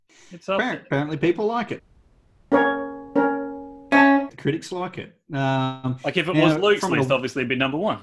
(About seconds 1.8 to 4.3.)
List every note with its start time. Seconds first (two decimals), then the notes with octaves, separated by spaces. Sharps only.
2.52 C#4 A#4 C#5
3.16 C#4 A#4
3.92 C#4 E5 A5